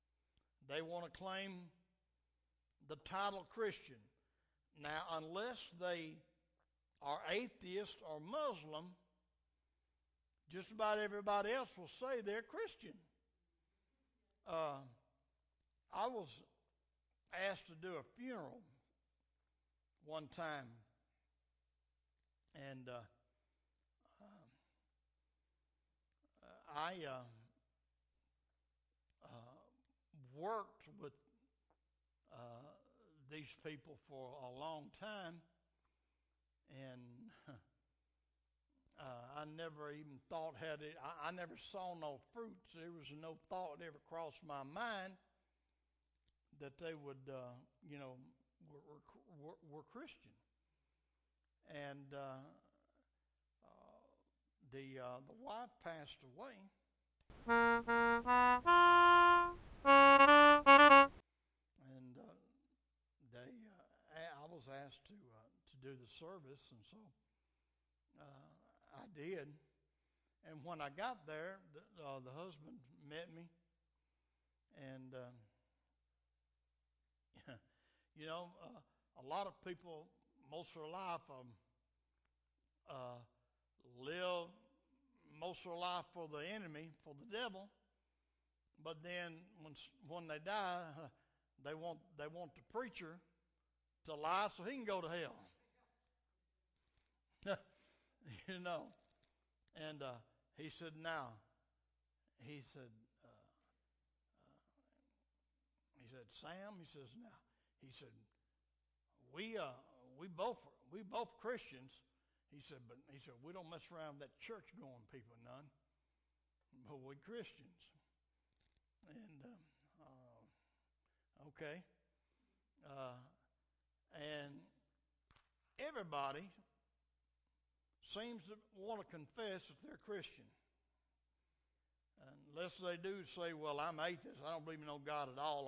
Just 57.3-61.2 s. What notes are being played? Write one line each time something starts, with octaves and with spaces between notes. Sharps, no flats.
A#3
A#3
B3
F4
C#4
C#4
D4
C#4
D4
C#4